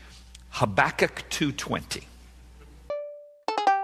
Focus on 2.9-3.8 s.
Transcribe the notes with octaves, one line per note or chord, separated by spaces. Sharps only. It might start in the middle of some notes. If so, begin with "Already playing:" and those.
Already playing: D5
A4
G#4
G4